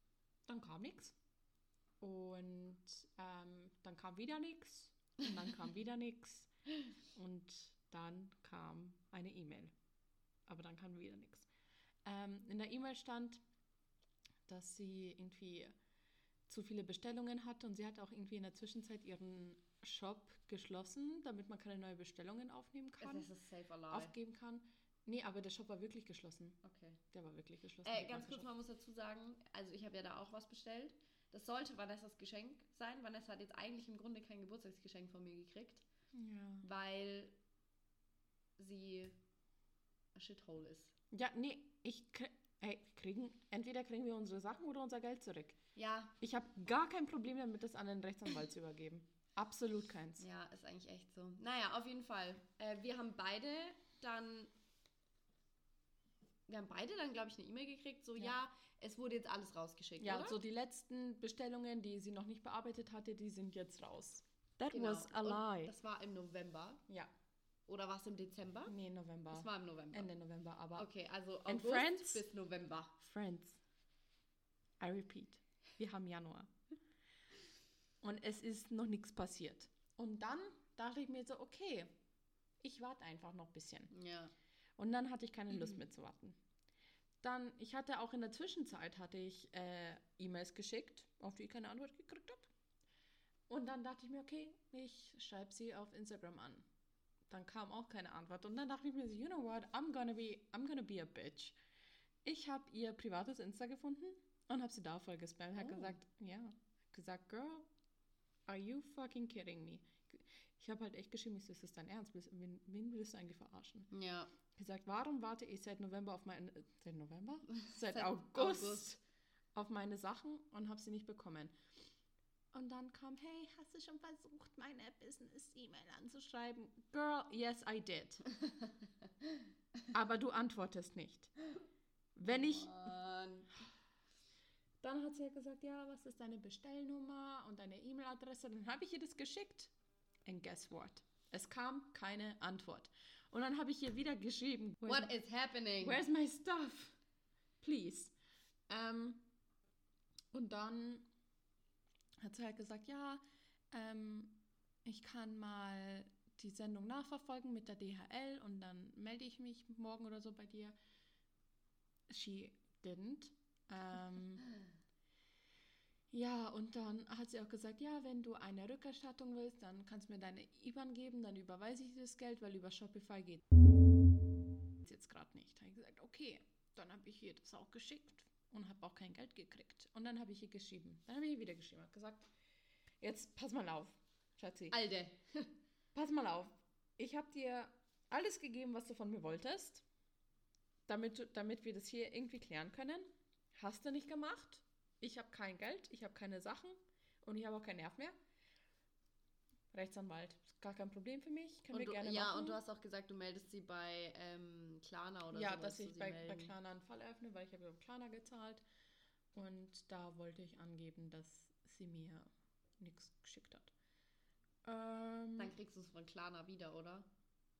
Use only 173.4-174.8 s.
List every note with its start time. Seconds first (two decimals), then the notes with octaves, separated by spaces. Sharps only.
173.52 E2
173.65 F2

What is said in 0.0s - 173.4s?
dann kam nichts. Und ähm, dann kam wieder nichts. Und dann kam wieder nichts. Und dann kam eine E-Mail. Aber dann kam wieder nichts. Ähm, in der E-Mail stand, dass sie irgendwie zu viele Bestellungen hatte und sie hat auch irgendwie in der Zwischenzeit ihren Shop geschlossen, damit man keine neuen Bestellungen aufnehmen kann, Das ist safe alive. aufgeben kann. Nee, aber der Shop war wirklich geschlossen. Okay. Der war wirklich geschlossen. Äh, ganz kurz, man muss dazu sagen, also ich habe ja da auch was bestellt. Das sollte Vanessas Geschenk sein. Vanessa hat jetzt eigentlich im Grunde kein Geburtstagsgeschenk von mir gekriegt, Ja. weil sie a shithole ist. ja, nee, ich krie- ey, kriegen, entweder kriegen wir unsere Sachen oder unser Geld zurück. Ja, Ich habe gar kein Problem damit, das an den Rechtsanwalt zu übergeben. Absolut keins. ja, ist eigentlich echt so. Naja, auf jeden Fall. Äh, wir haben beide dann. Wir haben beide dann, glaube ich, eine E-Mail gekriegt, so, ja. Ja. es wurde jetzt alles rausgeschickt, Ja, oder? so die letzten Bestellungen, die sie noch nicht bearbeitet hatte, die sind jetzt raus. That Genau. was a Und lie. Das war im November. ja, Oder war es im Dezember? nee, November. Das war im November. Ende November, aber Okay, also August Friends? bis November. Friends. I repeat. Wir haben Januar. Und es ist noch nichts passiert. Und dann dachte ich mir so, okay, ich warte einfach noch ein bisschen. Ja. Und dann hatte ich keine Lust mehr zu warten. Dann, ich hatte auch in der Zwischenzeit hatte ich äh, E-Mails geschickt, auf die ich keine Antwort gekriegt habe. Und dann dachte ich mir, okay, ich schreibe sie auf Instagram an. Dann kam auch keine Antwort. Und dann dachte ich mir, so, you know what, I'm gonna be, I'm gonna be a bitch. Ich habe ihr privates Insta gefunden und habe sie da voll gespammt. Hat Oh. gesagt, ja, gesagt, girl, are you fucking kidding me? Ich habe halt echt geschrieben, ich so, ist das dein Ernst? Wen, wen willst du eigentlich verarschen? Ja. gesagt, warum warte ich seit November auf meine, äh, seit November? Seit, Seit August, August. auf meine Sachen und habe sie nicht bekommen. Und dann kam, hey, hast du schon versucht, meine Business-E-Mail anzuschreiben? Girl, yes, I did. Aber du antwortest nicht. Wenn ich, Mann. Dann hat sie ja gesagt, ja, was ist deine Bestellnummer und deine E-Mail-Adresse? Dann habe ich ihr das geschickt. And guess what? Es kam keine Antwort. Und dann habe ich ihr wieder geschrieben. "Where's What is happening? Where's my stuff? Please. Ähm, und dann hat sie halt gesagt, ja, ähm, ich kann mal die Sendung nachverfolgen mit der DHL und dann melde ich mich morgen oder so bei dir. She didn't. Ähm, ja, und dann hat sie auch gesagt, ja, wenn du eine Rückerstattung willst, dann kannst du mir deine IBAN geben, dann überweise ich dir das Geld, weil über Shopify geht